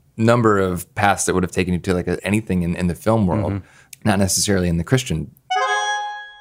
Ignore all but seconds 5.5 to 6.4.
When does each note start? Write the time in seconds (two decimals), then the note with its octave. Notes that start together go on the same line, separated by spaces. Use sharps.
5.51 F#5
5.56 G#4
5.61 C5
5.66 G#5